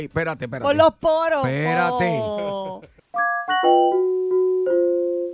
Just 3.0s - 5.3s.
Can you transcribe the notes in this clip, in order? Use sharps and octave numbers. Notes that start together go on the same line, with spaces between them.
F5 D6 G#6
F#5 C#6 F#6 A#6 F#7
F4 B4 D#5 G5 F#7
F#4
F#4
F4 C5